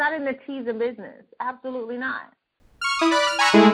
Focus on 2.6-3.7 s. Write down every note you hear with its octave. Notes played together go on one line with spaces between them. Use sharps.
C#6 F6
E4 D#6
D5 B5 F#6
F6
G#5 A#5 B5 C#6 E6 F#6
G#3 A3 E4 G#4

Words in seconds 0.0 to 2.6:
not in the teasing business. Absolutely not.